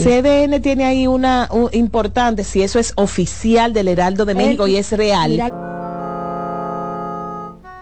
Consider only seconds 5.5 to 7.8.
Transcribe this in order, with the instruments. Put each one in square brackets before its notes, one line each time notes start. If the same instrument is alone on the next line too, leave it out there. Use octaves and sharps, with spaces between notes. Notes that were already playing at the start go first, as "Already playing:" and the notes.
Already playing: [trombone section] C#3 F3 A3
[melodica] B4
A4
G#4
F#4